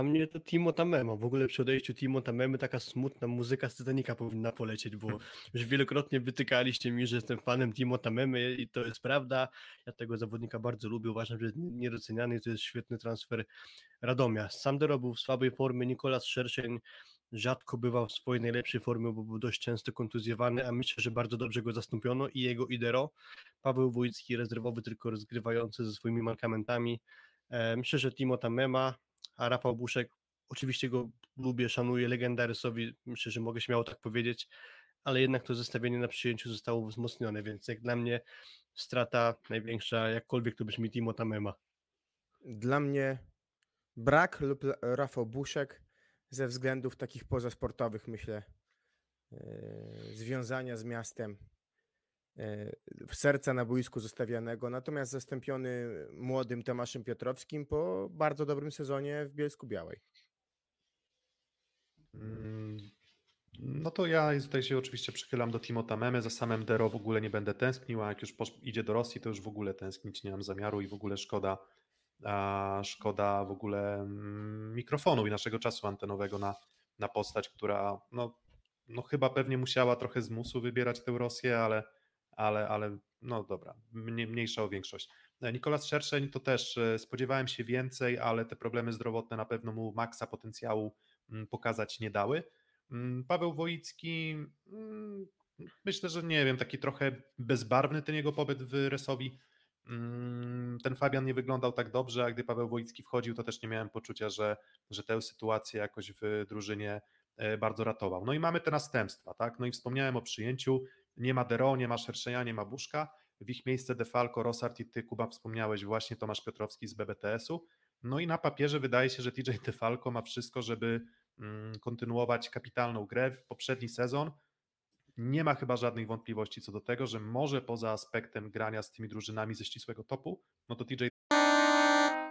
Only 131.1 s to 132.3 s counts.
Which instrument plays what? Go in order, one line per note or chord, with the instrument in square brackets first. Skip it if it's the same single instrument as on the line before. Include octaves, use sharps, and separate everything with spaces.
[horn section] C4 D#4 [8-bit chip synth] D4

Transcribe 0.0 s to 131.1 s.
mnie to Timo Tamema. W ogóle przy odejściu Timo Tamemy taka smutna muzyka z Titanica powinna polecieć, bo już wielokrotnie wytykaliście mi, że jestem fanem Timo Tamemy i to jest prawda. Ja tego zawodnika bardzo lubię, uważam, że jest niedoceniany to jest świetny transfer Radomia. Sandero był w słabej formie, Nikolas Szerszeń rzadko bywał w swojej najlepszej formie, bo był dość często kontuzjowany, a myślę, że bardzo dobrze go zastąpiono i jego idero. Paweł Wójcki, rezerwowy, tylko rozgrywający ze swoimi mankamentami. E, Myślę, że Timo Tamema, a Rafał Buszek, oczywiście go lubię, szanuję, legenda rysowi, myślę, że mogę śmiało tak powiedzieć, ale jednak to zestawienie na przyjęciu zostało wzmocnione, więc jak dla mnie strata największa, jakkolwiek to brzmi Timo Tamema. Dla mnie brak lub L- Rafał Buszek ze względów takich pozasportowych, myślę, yy, związania z miastem, serca na boisku zostawianego, natomiast zastąpiony młodym Tomaszem Piotrowskim po bardzo dobrym sezonie w Bielsku Białej. Mm, No to ja tutaj się oczywiście przychylam do Timo Tamemy, za samym Dero w ogóle nie będę tęsknił, a jak już idzie do Rosji, to już w ogóle tęsknić nie mam zamiaru i w ogóle szkoda, szkoda w ogóle mm, mikrofonu i naszego czasu antenowego na, na postać, która no, no chyba pewnie musiała trochę z musu wybierać tę Rosję, ale, ale, ale no dobra, mnie- mniejsza o większość. E, Nikolas Szerszeń to też e, spodziewałem się więcej, ale te problemy zdrowotne na pewno mu maksa potencjału mm, pokazać nie dały. Mm, Paweł Wojicki, mm, myślę, że nie wiem, taki trochę bezbarwny ten jego pobyt w Resowi. Ten Fabian nie wyglądał tak dobrze, a gdy Paweł Wojicki wchodził, to też nie miałem poczucia, że, że tę sytuację jakoś w drużynie bardzo ratował. No i mamy te następstwa, tak? No i wspomniałem o przyjęciu. Nie ma Dero, nie ma Szerszenia, nie ma Buszka. W ich miejsce Defalco, Rosart i ty, Kuba, wspomniałeś właśnie Tomasz Piotrowski z BBTS-u. No i na papierze wydaje się, że TJ Defalco ma wszystko, żeby mm, kontynuować kapitalną grę w poprzedni sezon. Nie ma chyba żadnych wątpliwości co do tego, że może poza aspektem grania z tymi drużynami ze ścisłego topu, no to TJ